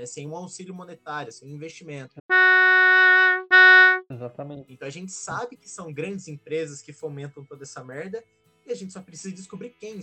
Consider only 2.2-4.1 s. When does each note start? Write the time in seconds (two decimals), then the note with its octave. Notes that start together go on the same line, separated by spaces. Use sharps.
2.31 F#4
3.52 F#4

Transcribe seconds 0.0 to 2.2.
Sem um auxílio monetário, sem um investimento.